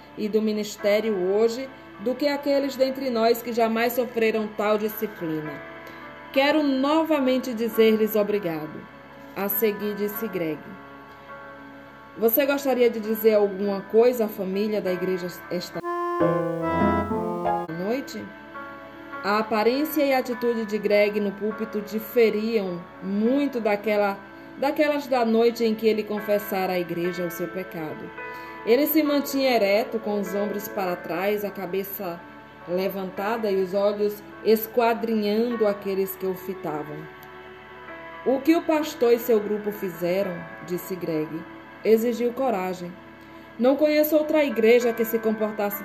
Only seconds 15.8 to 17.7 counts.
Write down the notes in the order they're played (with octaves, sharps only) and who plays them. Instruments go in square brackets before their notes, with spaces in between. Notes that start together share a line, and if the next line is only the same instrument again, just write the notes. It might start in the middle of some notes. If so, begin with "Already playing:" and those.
[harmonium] F4
[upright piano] E3 C5
[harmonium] F2 E4 E5
[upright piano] G#3 F4
[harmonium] F3 [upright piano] A3
[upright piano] F5 G#5